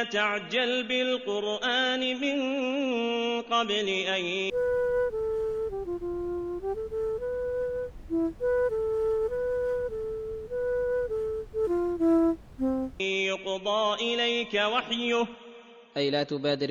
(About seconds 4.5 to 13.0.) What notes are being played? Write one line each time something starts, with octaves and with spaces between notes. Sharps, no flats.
B4
A4
G4
F4
F4
G4
A4
A4
B4
E4
B4
A4
B4
A4
B4
A4
A4
F4
E4
C4